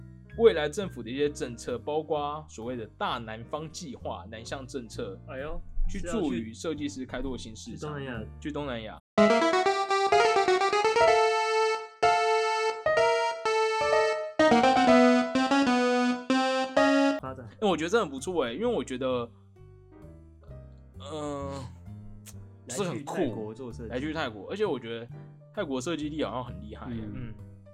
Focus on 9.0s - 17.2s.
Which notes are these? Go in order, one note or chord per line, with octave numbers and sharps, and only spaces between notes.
G#3 E5
A#3
E4
F#4
G4
G4
G#4 F5
A#4
A4
G4
F#4
G4
G#4
A4
A#4
E5
A4 F5
A4 F5
D#5
A#4 E5
A4
D5
D#5
D#4 D#5
A#3 F#5
C4 G5
C4 F#5
B3 E5
C4
C#4
B3
C4
C#4 D#5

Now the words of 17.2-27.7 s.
发展，哎、我觉得这很不错哎，因为我觉得，嗯、来是很酷国做设计，来去泰国，而且我觉得泰国设计力好像很厉害嗯，